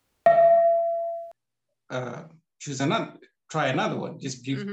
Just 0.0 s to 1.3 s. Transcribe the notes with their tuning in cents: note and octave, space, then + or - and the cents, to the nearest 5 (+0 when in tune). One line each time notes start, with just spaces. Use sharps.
E5 +40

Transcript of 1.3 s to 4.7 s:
uh choose another try another one just be, mm-hmm.